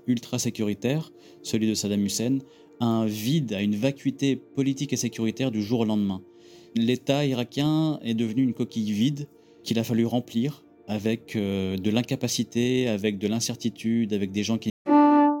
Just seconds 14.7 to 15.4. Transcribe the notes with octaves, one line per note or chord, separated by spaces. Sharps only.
D4